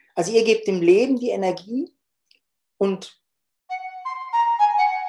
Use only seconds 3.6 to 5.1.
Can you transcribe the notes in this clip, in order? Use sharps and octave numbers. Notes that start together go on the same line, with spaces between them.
F#5
C6
A#5
G#5
F#5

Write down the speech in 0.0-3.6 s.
Also ihr gebt dem Leben die Energie und